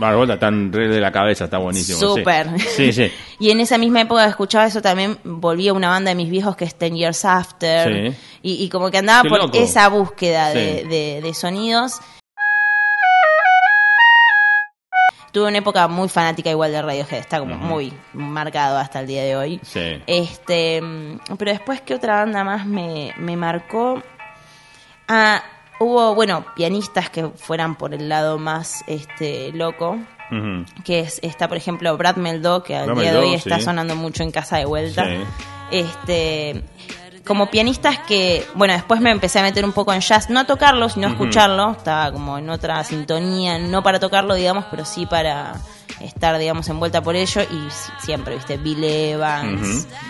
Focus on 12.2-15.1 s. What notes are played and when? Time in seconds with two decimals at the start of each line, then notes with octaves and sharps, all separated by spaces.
12.39 G#5
12.96 G#5
13.03 F#5
13.23 D#5
13.40 G#5
13.45 F#5
13.61 F#5
13.66 G#5
13.99 A#5
14.29 G#5
14.94 F#5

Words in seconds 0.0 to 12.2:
Barbota tan re de la cabeza, está buenísimo. Súper. Sí, sí. Y en esa misma época que escuchaba eso también volví a una banda de mis viejos que es Ten Years After. Sí. Y, y como que andaba Qué por loco. esa búsqueda de, de- de sonidos.